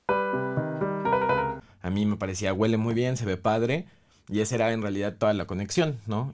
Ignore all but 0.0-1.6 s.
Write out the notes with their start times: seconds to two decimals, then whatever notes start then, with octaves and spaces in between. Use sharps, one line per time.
0.09 G3 B4
0.33 C3
0.57 D#3
0.81 G3
1.05 C3 A#4
1.13 B4
1.21 A#4
1.29 C#2 B4
1.38 A#4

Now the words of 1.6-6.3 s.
A mí me parecía, huele muy bien, se ve padre, y esa era en realidad toda la conexión, ¿no?